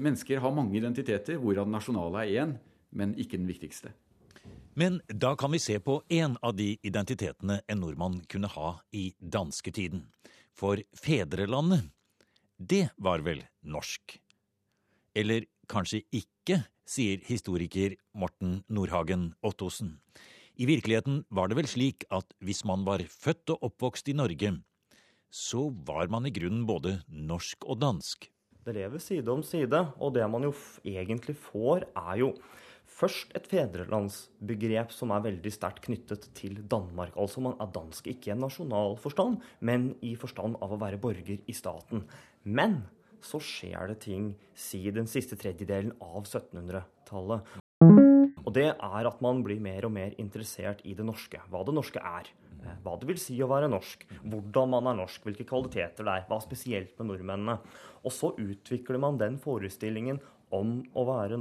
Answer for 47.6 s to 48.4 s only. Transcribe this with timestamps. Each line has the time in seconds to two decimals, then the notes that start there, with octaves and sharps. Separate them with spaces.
47.81 E3
47.89 G#3
47.97 C#4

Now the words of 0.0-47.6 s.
mennesker har mange identiteter, hvorav den nasjonale er én, men ikke den viktigste. Men da kan vi se på en av de identitetene en nordmann kunne ha i dansketiden. For fedrelandet, det var vel norsk? Eller kanskje ikke, sier historiker Morten Nordhagen Ottosen. I virkeligheten var det vel slik at hvis man var født og oppvokst i Norge, så var man i grunnen både norsk og dansk. Det lever side om side, og det man jo egentlig får, er jo først et fedrelandsbegrep som er veldig sterkt knyttet til Danmark. Altså man er dansk ikke i en nasjonal forstand, men i forstand av å være borger i staten. Men så skjer det ting si den siste tredjedelen av 1700-tallet.